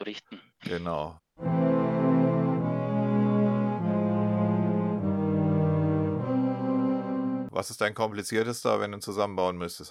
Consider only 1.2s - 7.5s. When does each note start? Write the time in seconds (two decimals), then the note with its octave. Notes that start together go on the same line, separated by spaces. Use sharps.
1.42 C3 E3 A3 C4
2.62 B2 G#3 C#4
3.81 A2 F3 G#3
5.01 G2 D#3 G3
6.20 B2 G3 C4